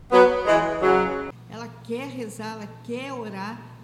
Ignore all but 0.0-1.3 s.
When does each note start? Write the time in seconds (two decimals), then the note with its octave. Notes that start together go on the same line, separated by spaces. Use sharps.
0.12 F#3 B3
0.46 E3 G#3
0.81 C#3 F#3